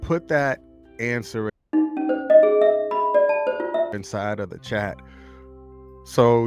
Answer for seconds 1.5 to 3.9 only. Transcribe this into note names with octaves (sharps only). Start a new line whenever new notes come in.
D#4
C#4
C5
D#5
G#4
E5
B5
D5
A5
C5
F4
E5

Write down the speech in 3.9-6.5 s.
inside of the chat. So,